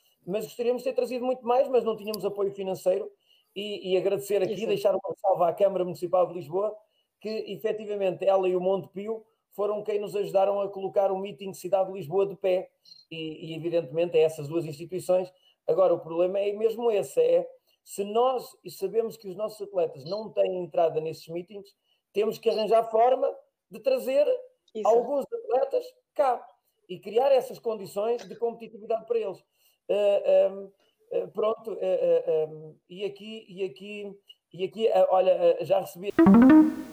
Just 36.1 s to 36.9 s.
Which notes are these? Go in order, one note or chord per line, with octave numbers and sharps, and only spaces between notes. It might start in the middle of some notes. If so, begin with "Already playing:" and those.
E4
G3
A#3
C4
D#4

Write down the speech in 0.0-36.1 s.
mas gostaríamos de ter trazido muito mais, mas não tínhamos apoio financeiro e, e agradecer aqui, Isso. deixar uma salva à Câmara Municipal de Lisboa, que efetivamente ela e o Monte Pio foram quem nos ajudaram a colocar o meeting Cidade de Lisboa de pé e, e evidentemente é essas duas instituições. Agora, o problema é mesmo esse, é se nós e sabemos que os nossos atletas não têm entrada nesses meetings, temos que arranjar forma de trazer Isso. alguns atletas cá e criar essas condições de competitividade para eles. Uh, ah, um, uh, ah, pronto, uh, um, e aqui, e aqui, e aqui, olha, já recebi